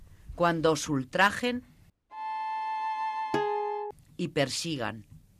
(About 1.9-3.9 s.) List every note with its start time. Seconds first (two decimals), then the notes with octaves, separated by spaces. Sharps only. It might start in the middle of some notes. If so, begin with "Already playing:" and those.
2.15 A5 C6
3.34 G#4